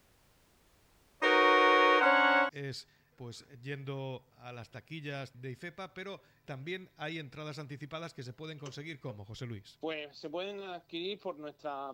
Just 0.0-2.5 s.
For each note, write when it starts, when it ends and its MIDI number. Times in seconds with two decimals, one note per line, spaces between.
1.23 1.99 63
1.23 1.99 66
1.23 1.99 70
1.23 1.99 71
1.23 1.99 73
2.01 2.44 61
2.01 2.44 62
2.01 2.44 72
2.01 2.44 73
2.01 2.44 78
2.01 2.44 82